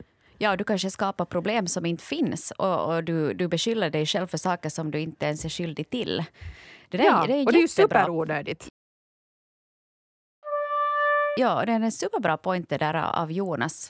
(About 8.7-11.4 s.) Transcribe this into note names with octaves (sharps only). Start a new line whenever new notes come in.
D5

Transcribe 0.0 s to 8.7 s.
Ja, du kanske skapar problem som inte finns och, och du, du beskyller dig själv för saker som du inte ens är skyldig till. Det där, ja, det är och det är ju superonödigt.